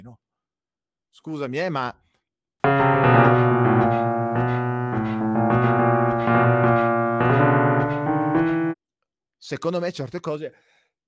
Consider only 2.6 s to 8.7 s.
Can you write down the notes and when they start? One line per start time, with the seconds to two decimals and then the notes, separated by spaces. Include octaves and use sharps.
2.64 C#3
2.80 C3
2.94 C3
3.04 B2
3.14 A#2
3.25 B2
3.51 A#2
3.65 A2
3.79 A#2
4.35 B2
4.92 A2
5.21 A2
5.35 A#2
5.50 B2
5.64 A#2
5.79 A#2
6.27 A#2
6.35 B2
6.44 A#2
6.64 A#2
7.20 B2
7.30 C#3
7.39 D3
8.06 D#3
8.35 E3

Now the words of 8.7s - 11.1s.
secondo me certe cose